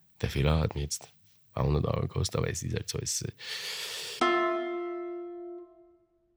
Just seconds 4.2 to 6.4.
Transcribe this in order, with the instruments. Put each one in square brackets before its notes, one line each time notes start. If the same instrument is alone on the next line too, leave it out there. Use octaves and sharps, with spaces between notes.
[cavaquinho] F4 E5